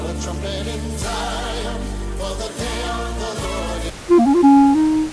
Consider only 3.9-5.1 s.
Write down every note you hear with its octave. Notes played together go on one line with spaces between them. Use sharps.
F4
A#3
C#4
F4
C#4
D#4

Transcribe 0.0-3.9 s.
a trumpet in Zion, for the day of the Lord